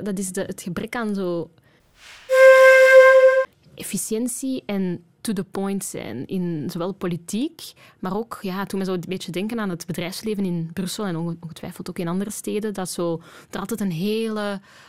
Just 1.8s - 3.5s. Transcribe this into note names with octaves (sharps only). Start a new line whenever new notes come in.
C5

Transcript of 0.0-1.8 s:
Dat is de, het gebrek aan zo